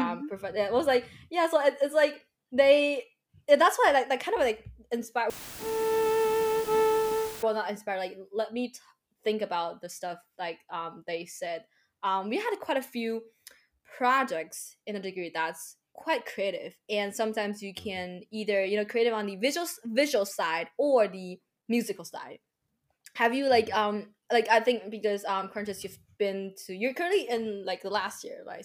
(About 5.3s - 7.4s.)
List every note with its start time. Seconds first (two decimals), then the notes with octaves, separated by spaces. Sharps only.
5.63 A4
6.66 A4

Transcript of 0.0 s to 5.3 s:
um, prof- it was like yeah. So it, it's like they. That's why like that kind of like inspire.